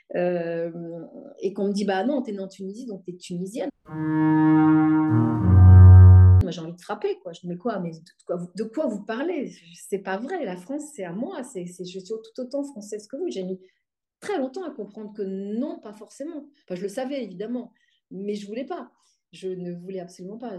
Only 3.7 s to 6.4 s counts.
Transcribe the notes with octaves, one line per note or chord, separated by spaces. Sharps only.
D#3
A#2
F#2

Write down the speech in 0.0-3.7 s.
euh, et qu'on me dit bah non, tu es née en Tunisie, donc tu es tunisienne,